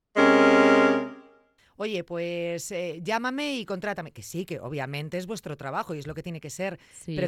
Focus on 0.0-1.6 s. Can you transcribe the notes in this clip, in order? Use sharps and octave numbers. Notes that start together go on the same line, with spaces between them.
C3 G#3 C#4 A#4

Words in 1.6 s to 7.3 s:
oye, pues eh, llámame y contrátame. Que sí, que obviamente es vuestro trabajo y es lo que tiene que ser, pero